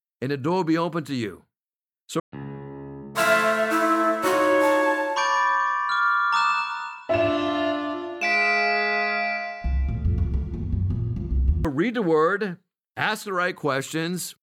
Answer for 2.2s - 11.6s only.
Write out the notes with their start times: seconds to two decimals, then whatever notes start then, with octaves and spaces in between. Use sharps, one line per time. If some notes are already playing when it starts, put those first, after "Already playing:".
2.33 C#2
3.17 A3 C5 E5 F5 A5
3.70 E4
4.24 D#4 F4 F#4 C#5
4.61 A5
5.16 B5 C#6 D6 G6 A6 D7
5.89 D6 F6
6.33 A#5 D6 D#6 F#6 E7
7.09 D4 F4 E5 E7
8.21 G#3 F5 B6 D7 E7
9.64 C2
9.88 A2
10.05 F2
10.18 C#2
10.34 D2
10.54 F#1
10.72 F#2
10.90 A#1
11.16 C#2
11.31 C2
11.48 D#2